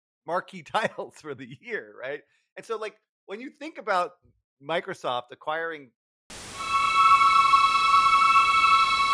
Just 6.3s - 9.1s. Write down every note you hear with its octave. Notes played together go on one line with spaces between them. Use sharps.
C#6 E6